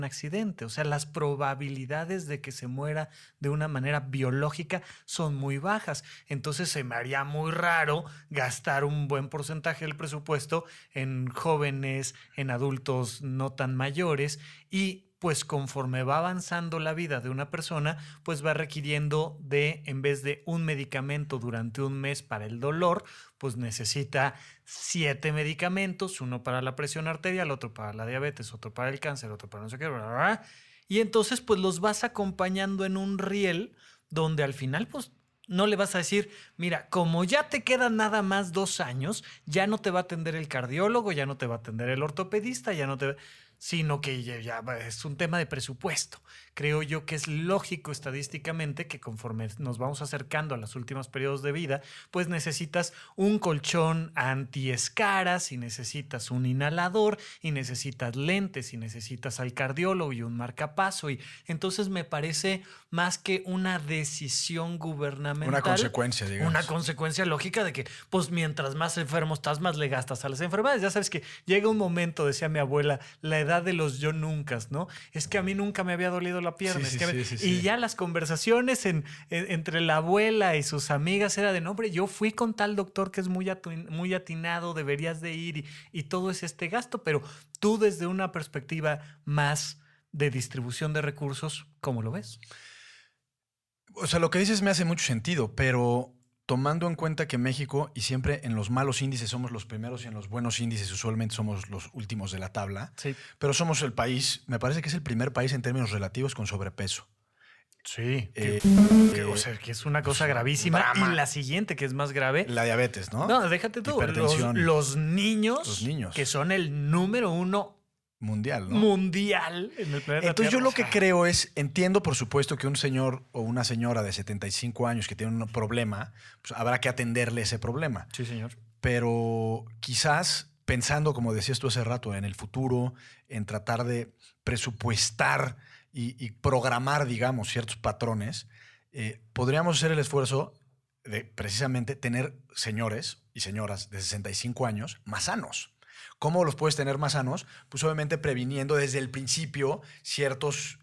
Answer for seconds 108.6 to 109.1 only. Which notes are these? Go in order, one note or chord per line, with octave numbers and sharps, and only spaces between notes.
G3
G#3
A3